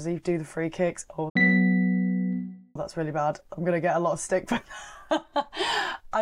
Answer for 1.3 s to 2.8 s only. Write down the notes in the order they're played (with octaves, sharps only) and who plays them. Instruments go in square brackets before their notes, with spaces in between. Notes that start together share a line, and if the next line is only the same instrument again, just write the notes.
[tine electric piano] F#3 B3 B6